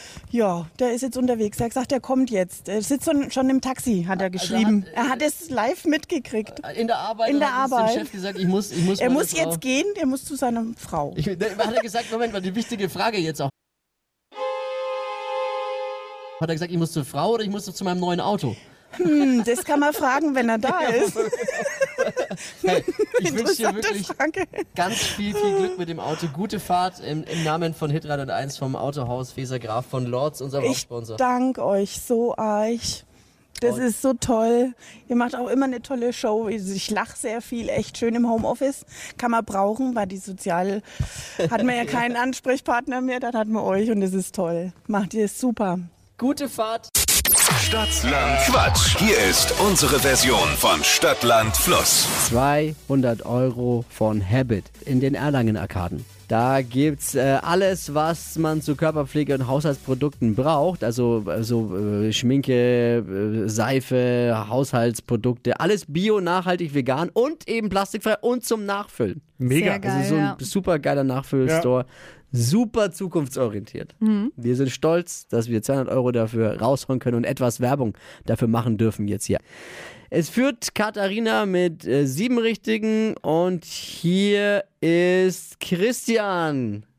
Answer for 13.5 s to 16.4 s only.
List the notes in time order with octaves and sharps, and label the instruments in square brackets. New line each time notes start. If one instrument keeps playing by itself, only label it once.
[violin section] G#4 A4 C5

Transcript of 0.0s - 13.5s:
ja, der ist jetzt unterwegs. Er hat gesagt, er kommt jetzt. Er sitzt schon, schon im Taxi, hat er geschrieben. hat, äh, er hat es live mitgekriegt. In der Arbeit In der hat Arbeit. Chef gesagt, ich muss, ich muss Er muss Frau- jetzt gehen, er muss zu seiner Frau. Ich, hat er gesagt, Moment mal, die wichtige Frage jetzt auch.